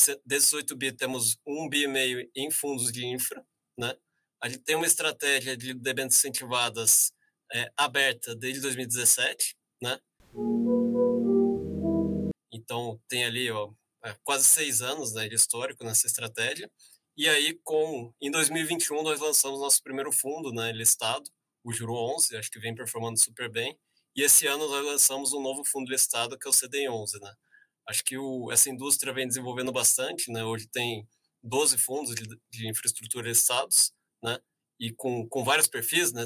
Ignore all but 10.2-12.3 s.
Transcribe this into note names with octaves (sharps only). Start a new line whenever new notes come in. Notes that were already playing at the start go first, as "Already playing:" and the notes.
A#2 G3 A#3 G#4
B4
B4
G4
E2 D#3 G3
E4